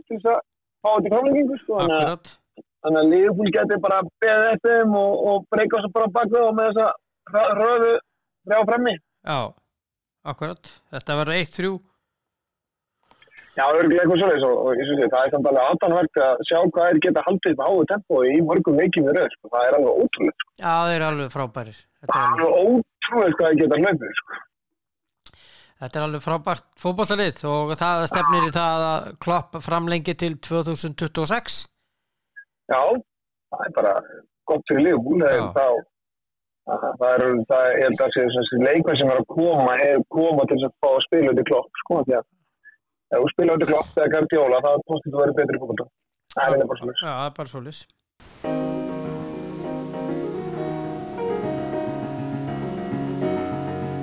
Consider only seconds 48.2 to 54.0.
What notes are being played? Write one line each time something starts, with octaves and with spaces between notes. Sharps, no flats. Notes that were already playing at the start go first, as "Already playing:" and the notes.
D#3 C4 D#4
F#3
F#3
D#3
D#2
D#2
F#3
D#3
F4
D#3 C4 D#4
F#3
D#3 C4 D#4
D#3 C#4 F4
F#3 G#4
D#2 F#4
F4
D#2 D#4 F#4
D#3
C#2
C#2
F#3 A#4
C#2 G#4
C#3 D#4 F#4
C#2
C#2 D#4 F#4
C#3
C#3
C#3
C#3
C#2
F#3
C#2
C#3
F#3
F#2 D#4 F#4
F#2
C#3
F#2
C#3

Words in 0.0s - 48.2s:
til þess að fá þetta í framlengingu sko, að- akkurat. þannig að Liverpool getur bara beðið eftir þeim og, og breyka svo bara baka og með þess að röðu þrjá frammi Já, akkurat. Þetta verður 1-3. Já, örgulega eitthvað svoleiðis og, og ég synes ég, það er samt alveg aðtanvægt að sjá hvað er geta haldið upp á háu tempo í mörgum í röð, sko. það er alveg ótrúlega, sko. Já, þeir eru alveg frábærir. Þetta það er er alveg, ótrúlega hvað það geta hlaupið, sko. Þetta er alveg frábært fótballtalið og það stefnir í það að klopp framlengi til 2026. Já, það er bara gott fyrir liðbúl, það það það er, það að sé þessi leikmenn sem er að koma, er koma til að fá að spila undir klopp, sko, því að ef þú spila undir klopp þegar Gardiola, þá tókst þú verið betri í fólkvölda. Það er bara það svolis.